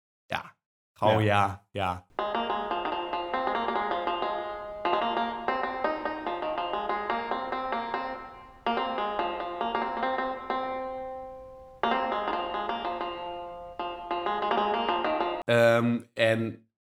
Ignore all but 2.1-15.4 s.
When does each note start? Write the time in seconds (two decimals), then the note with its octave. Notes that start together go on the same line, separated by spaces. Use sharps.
2.19 G#3
2.35 A#3
2.50 G#3
2.71 F3
2.85 D#3
2.92 F3
3.13 F3
3.33 C4
3.47 G#3
3.55 A#3
3.68 A#3
3.75 G#3
3.91 F3
4.07 F3
4.22 G#3
4.85 F3
4.93 G#3
5.01 A#3
5.17 A#3
5.48 C4
5.63 C4
5.84 D#4
6.05 D#4
6.26 F3
6.42 D#3
6.58 F3
6.73 G#3
6.89 G#3
7.10 A#3
7.31 C4
7.52 C4
7.72 A#3
7.94 C4
8.66 A#3
8.77 C4
8.98 G#3
9.19 F3
9.40 F3
9.61 A#3
9.75 A#3
9.82 C4
9.97 A#3
10.03 C4
10.18 C4
10.50 C4
11.83 A#3
11.91 C4
12.12 G#3
12.28 D#3
12.33 F3
12.54 G#3
12.69 A#3
12.85 F3
13.01 F3
13.79 F3
14.11 F3
14.26 G#3
14.42 G#3
14.51 A#3
14.57 G#3
14.74 A#3
14.89 F3
15.04 D#3
15.20 F3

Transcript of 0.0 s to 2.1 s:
Ja. Gewoon ja. Ja.